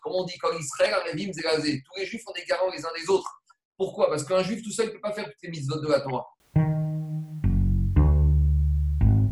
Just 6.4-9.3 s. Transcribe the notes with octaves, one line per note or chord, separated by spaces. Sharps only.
D#3
F#1
D2
G#1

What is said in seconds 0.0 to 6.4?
Comme on dit quand Israël, Arevim, Zérazé. Tous les juifs ont des garants les uns des autres. Pourquoi? Parce qu'un juif tout seul ne peut pas faire toutes les mitzvot de la Torah.